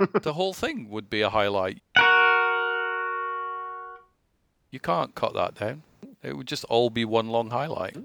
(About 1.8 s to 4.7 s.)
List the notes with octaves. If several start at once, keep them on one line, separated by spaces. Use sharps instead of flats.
F#4 A#4 F#5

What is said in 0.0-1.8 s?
the whole thing would be a highlight.